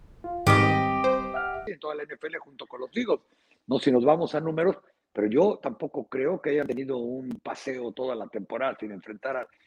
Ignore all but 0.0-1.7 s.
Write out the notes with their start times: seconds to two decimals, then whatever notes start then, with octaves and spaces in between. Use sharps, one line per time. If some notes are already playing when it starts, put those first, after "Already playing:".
0.24 F4
0.47 G#2 D#3 G3 C4 G4 B4 D#5
1.04 C5
1.34 E5 F#5 F6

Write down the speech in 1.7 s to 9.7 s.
y en toda la NFL junto con los Eagles. No si nos vamos a números, pero yo tampoco creo que hayan tenido un paseo toda la temporada sin enfrentar a,